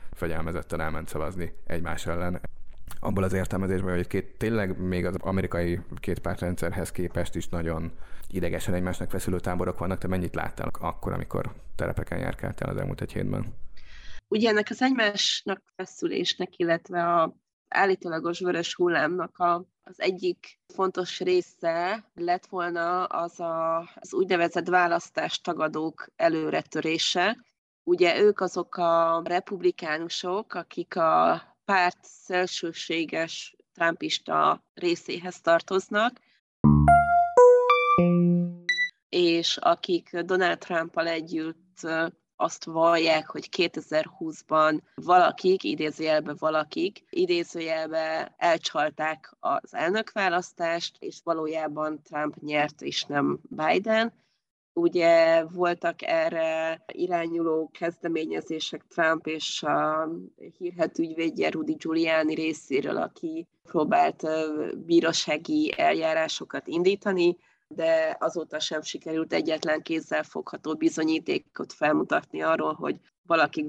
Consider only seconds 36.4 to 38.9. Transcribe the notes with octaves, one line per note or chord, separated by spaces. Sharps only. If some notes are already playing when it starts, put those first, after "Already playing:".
D2
F5
B4
D6
F3
B6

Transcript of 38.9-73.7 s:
és akik Donald Trumpal együtt azt vallják, hogy 2020-ban valakik, idézőjelbe valakik, idézőjelbe elcsalták az elnökválasztást, és valójában Trump nyert, és nem Biden. Ugye voltak erre irányuló kezdeményezések Trump és a hírhet ügyvédje Rudy Giuliani részéről, aki próbált bírósági eljárásokat indítani, de azóta sem sikerült egyetlen kézzel fogható bizonyítékot felmutatni arról, hogy valakik